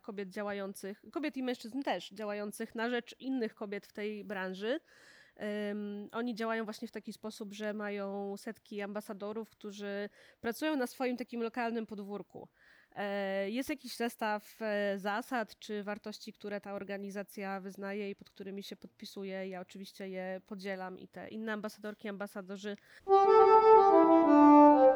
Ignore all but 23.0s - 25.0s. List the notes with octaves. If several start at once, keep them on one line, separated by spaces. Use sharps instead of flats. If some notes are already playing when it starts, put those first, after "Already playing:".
G4
A4
G4
A4
A4
G4
E4
E4
D4
C4